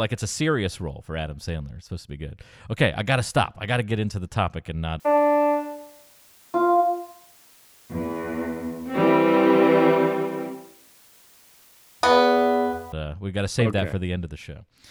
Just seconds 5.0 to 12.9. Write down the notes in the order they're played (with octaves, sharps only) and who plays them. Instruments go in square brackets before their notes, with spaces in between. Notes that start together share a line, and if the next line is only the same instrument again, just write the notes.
[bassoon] D4
[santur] F4
[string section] E2
E3 G3 C4
[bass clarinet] E2 [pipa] B3